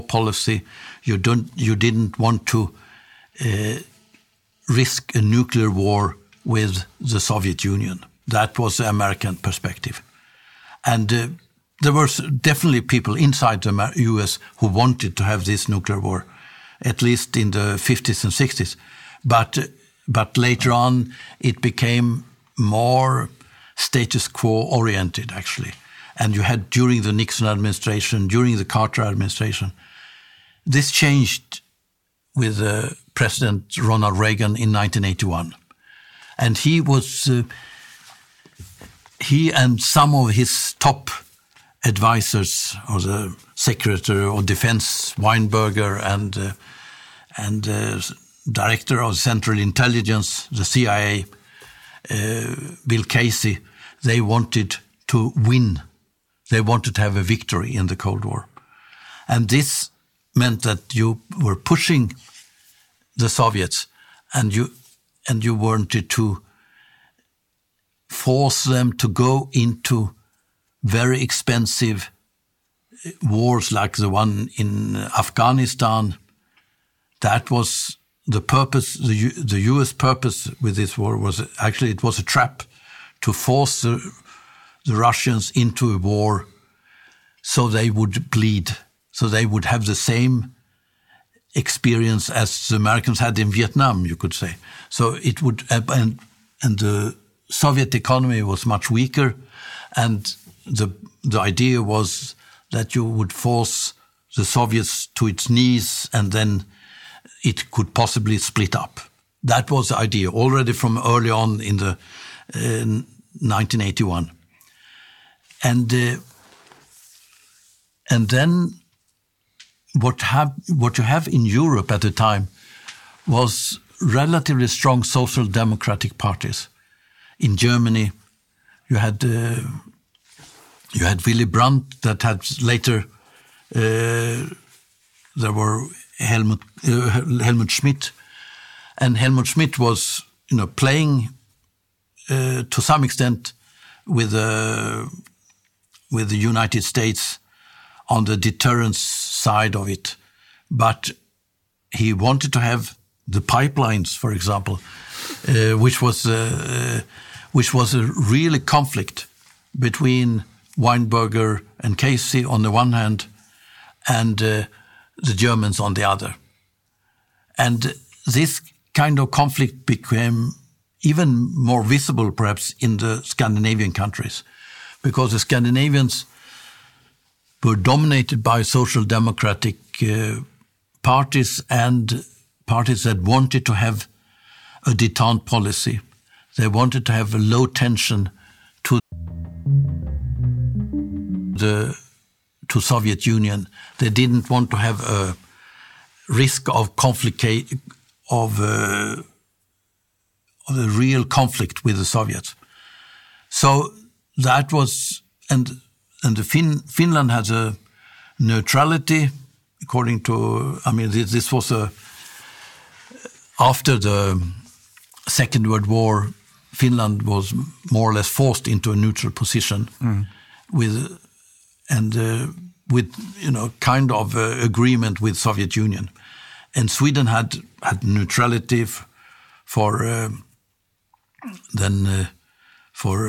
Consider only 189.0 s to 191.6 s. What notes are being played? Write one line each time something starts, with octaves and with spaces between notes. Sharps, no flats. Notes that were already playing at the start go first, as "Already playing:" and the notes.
E2
E2
E2
C#3
E2
C#2
B2
B2
C#2
G#3
D4
E2
F#3